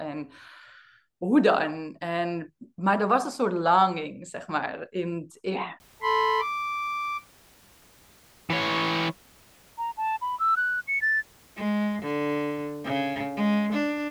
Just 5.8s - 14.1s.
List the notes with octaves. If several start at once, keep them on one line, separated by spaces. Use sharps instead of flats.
A4 B5 C6
D6
E3 C#5
A#5
A5
B5
E6
F#6
C#7
A6
G#3
D3
C#3
G#3
D4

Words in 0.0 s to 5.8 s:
En hoe dan? En, maar er was een soort longing, zeg maar, in, in,